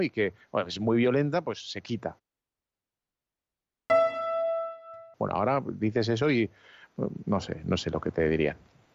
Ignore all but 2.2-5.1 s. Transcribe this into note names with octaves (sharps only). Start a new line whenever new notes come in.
E5